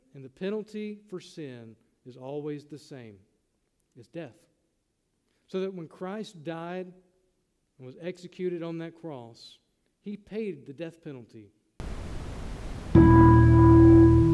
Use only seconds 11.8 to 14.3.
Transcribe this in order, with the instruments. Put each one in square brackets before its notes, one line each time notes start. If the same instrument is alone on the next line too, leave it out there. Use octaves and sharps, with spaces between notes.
[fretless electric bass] D#1 [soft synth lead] E4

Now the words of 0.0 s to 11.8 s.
and the penalty for sin is always the same it's death. So that when Christ died and was executed on that cross, he paid the death penalty